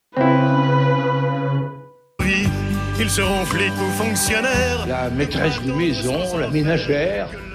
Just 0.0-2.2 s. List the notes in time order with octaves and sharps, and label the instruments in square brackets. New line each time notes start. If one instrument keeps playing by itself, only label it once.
[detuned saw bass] C#3 [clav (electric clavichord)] C4 E4 [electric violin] B4